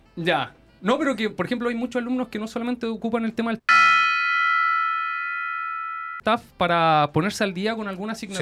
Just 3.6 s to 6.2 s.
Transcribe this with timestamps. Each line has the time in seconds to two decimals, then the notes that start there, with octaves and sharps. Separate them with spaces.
3.69 E6 F6 A6 B6 D#7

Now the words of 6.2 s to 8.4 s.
TAF para ponerse al día con alguna asignatura.